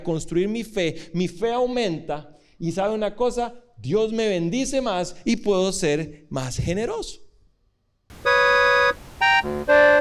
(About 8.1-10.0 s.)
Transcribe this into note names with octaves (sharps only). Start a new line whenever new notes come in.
B4 C#5 D#6
G5 A#5
D2
D4 C5 D5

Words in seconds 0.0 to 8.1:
construir mi fe, mi fe aumenta. Y sabe una cosa, Dios me bendice más y puedo ser más generoso.